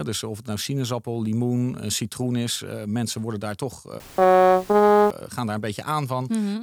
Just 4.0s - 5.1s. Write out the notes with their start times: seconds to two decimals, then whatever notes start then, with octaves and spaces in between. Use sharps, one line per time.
4.18 F#3
4.70 G#3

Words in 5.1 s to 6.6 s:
gaan daar een beetje aan van. Mhm.